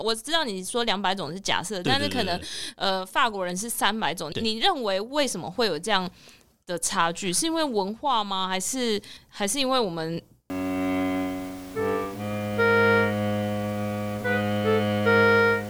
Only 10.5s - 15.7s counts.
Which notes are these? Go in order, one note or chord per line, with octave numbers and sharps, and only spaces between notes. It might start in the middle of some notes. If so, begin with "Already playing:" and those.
Already playing: F#2
G2 A4
G#2
A#4
G#2 B4
A4
A#4